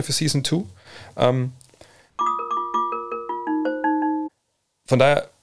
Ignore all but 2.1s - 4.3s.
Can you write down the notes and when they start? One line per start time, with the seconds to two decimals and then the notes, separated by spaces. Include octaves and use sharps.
2.19 F4 D6
2.26 D#6
2.39 A#4
2.51 D6
2.57 F4
2.74 F4 D6
2.92 A#4
3.12 A#4
3.29 F4
3.47 D#4
3.65 C5
3.84 D#4
4.02 D#4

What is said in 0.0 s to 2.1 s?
für Season 2. Ähm,